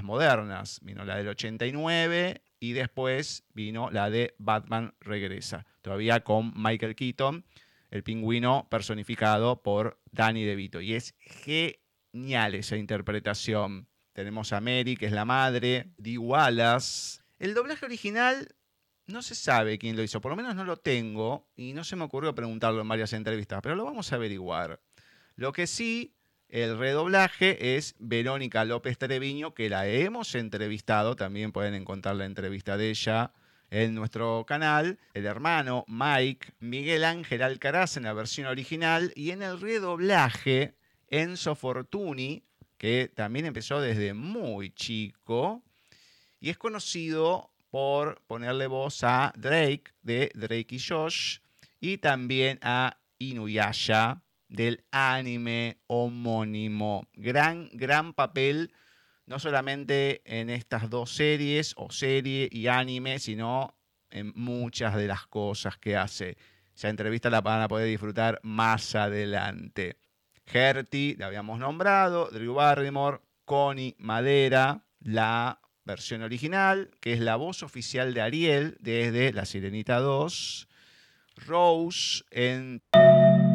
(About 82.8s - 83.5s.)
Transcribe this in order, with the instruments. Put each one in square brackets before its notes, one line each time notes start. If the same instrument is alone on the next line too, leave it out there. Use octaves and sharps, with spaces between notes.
[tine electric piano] C#3 F#3 A3 [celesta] E5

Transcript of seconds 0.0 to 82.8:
modernas, vino la del 89 y después vino la de Batman Regresa, todavía con Michael Keaton, el pingüino personificado por Danny DeVito. Y es genial esa interpretación. Tenemos a Mary, que es la madre, Dee Wallace. El doblaje original no se sabe quién lo hizo, por lo menos no lo tengo y no se me ocurrió preguntarlo en varias entrevistas, pero lo vamos a averiguar. Lo que sí el redoblaje es Verónica López Treviño, que la hemos entrevistado, también pueden encontrar la entrevista de ella en nuestro canal, el hermano Mike, Miguel Ángel Alcaraz en la versión original y en el redoblaje Enzo Fortuni, que también empezó desde muy chico y es conocido por ponerle voz a Drake de Drake y Josh y también a Inuyasha del anime homónimo. Gran, gran papel, no solamente en estas dos series, o serie y anime, sino en muchas de las cosas que hace. Esa entrevista la van a poder disfrutar más adelante. Gertie, la habíamos nombrado, Drew Barrymore, Connie Madera, la versión original, que es la voz oficial de Ariel desde La Sirenita 2. Rose en